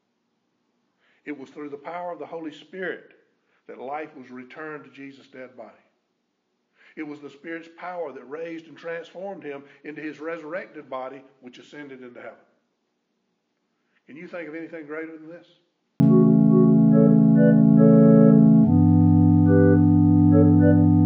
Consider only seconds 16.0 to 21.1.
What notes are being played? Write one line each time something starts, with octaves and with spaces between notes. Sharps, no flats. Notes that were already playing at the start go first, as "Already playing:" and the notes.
Already playing: C#3 E3 A3 C#4
F#4
F#4
A4 C#5
B4 D5
A4 C#5
G2 E3 B3 D4
G4 B4
A4 C#5
B4 D5